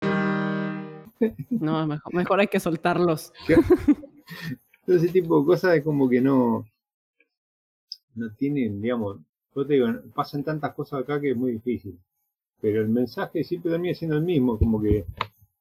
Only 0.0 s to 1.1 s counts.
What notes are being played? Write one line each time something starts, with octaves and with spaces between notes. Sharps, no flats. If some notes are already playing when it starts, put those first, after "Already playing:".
D#3 G3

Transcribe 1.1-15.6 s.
No, mejor, mejor hay que soltarlos. Todo ese tipo de cosas es como que no, no tienen, digamos, yo te digo, pasan tantas cosas acá que es muy difícil. Pero el mensaje siempre termina siendo el mismo, como que